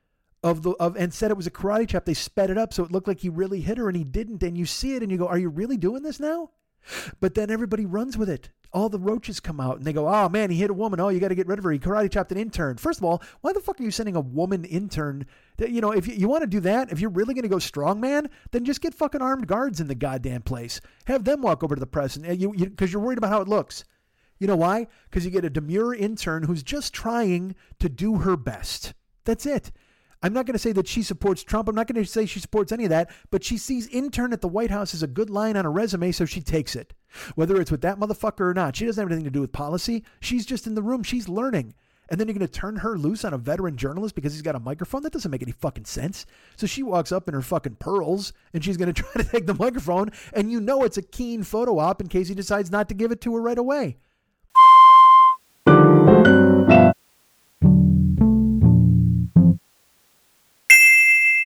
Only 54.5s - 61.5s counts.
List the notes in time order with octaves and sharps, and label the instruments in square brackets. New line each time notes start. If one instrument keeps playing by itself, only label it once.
[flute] C6
[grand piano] D3 D#3 F3 G3 D6 F#6
F3 G#3 A3 F#4 C5
G2 F#3 C4 F#6
G2 B2 F3 E5 F5 E7
[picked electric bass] E1 D3 F#3 D4
C2 A3
E2 A#2 F3 D4
G1 E3 F3 C4
[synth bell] C7 E7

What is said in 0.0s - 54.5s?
of the of and said it was a karate chop. They sped it up so it looked like he really hit her and he didn't. And you see it and you go, "Are you really doing this now?" But then everybody runs with it. All the roaches come out and they go, oh man, he hit a woman. Oh, you got to get rid of her. He karate chopped an intern. First of all, why the fuck are you sending a woman intern? To, you know, if you, you want to do that, if you're really going to go strong, man, then just get fucking armed guards in the goddamn place. Have them walk over to the press and uh, you, because you, you're worried about how it looks. You know why? Because you get a demure intern who's just trying to do her best. That's it. I'm not going to say that she supports Trump. I'm not going to say she supports any of that, but she sees intern at the White House as a good line on a resume, so she takes it. Whether it's with that motherfucker or not, she doesn't have anything to do with policy. She's just in the room. She's learning. And then you're going to turn her loose on a veteran journalist because he's got a microphone? That doesn't make any fucking sense. So she walks up in her fucking pearls and she's going to try to take the microphone. And you know it's a keen photo op in case he decides not to give it to her right away.